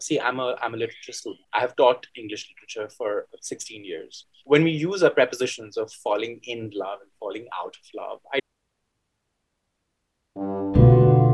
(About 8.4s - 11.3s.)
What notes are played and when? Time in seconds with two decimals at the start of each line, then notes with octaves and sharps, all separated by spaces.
10.36 G2
10.75 B2 D3 A3 F4 F#4 B4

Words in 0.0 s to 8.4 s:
See i'm a i'm a literature student. I have taught english literature for 16 years. When we use our prepositions of falling in love and falling out of love i